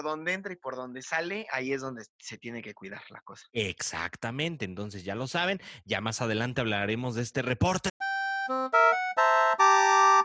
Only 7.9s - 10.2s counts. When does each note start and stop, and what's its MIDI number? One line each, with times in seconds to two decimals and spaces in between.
8.01 8.46 79
8.49 8.66 60
8.73 8.91 70
8.73 8.91 76
8.92 9.11 78
9.17 9.53 72
9.17 9.53 76
9.17 9.53 81
9.17 9.53 82
9.59 10.20 67
9.59 10.20 81
9.59 10.20 82
9.59 10.20 86